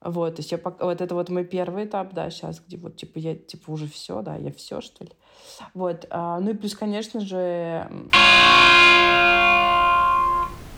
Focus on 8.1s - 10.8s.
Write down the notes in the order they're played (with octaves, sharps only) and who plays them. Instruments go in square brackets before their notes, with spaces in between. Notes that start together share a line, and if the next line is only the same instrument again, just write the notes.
[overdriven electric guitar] F4 C#5